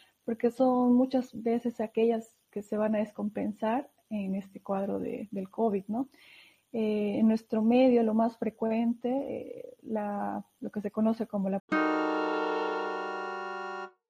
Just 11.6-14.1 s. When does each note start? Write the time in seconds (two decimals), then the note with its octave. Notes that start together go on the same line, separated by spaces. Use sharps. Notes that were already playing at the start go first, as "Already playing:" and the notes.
11.72 G3 D#4 F#4 A4 A#4 F6